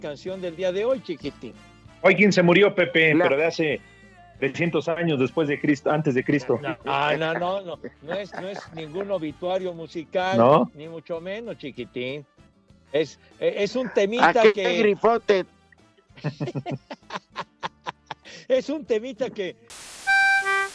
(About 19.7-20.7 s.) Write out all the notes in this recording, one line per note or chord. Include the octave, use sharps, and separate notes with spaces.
G5
G4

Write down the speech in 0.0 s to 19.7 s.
canción del día de hoy, chiquitín. Hoy quien se murió, Pepe, pero de hace 300 años después de Cristo, antes de Cristo. Ah, no, no, no, no es, no es ningún obituario musical, ¿No? ni mucho menos, chiquitín. Es, es un ¿A temita qué que... grifote? Es un temita que,